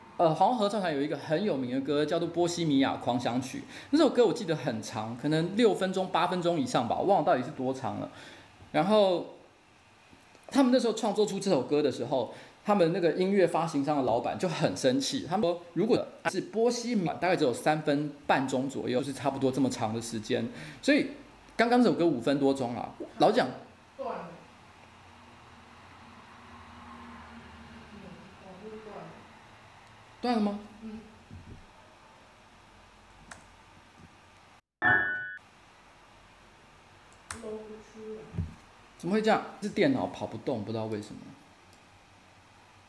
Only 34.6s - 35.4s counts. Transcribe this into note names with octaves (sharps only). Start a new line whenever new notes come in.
F#6 G#6 A6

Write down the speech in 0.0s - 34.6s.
呃，皇后合唱团有一个很有名的歌，叫做《波西米亚狂想曲》。那首歌我记得很长，可能六分钟、八分钟以上吧，我忘了到底是多长了。然后他们那时候创作出这首歌的时候，他们那个音乐发行商的老板就很生气，他们说，如果是波西米亚，大概只有三分半钟左右，是差不多这么长的时间。所以刚刚这首歌五分多钟啊，老蒋讲。断了。嗯，网路断了。断了吗？嗯。